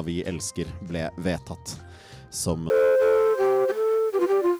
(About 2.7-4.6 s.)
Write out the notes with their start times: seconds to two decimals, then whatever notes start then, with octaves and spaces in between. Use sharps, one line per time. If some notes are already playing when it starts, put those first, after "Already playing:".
Already playing: A4 C5
2.99 A4
3.38 G4
3.68 G4
3.75 A4
4.13 G4 B4
4.20 F4
4.28 G4 D5
4.43 F4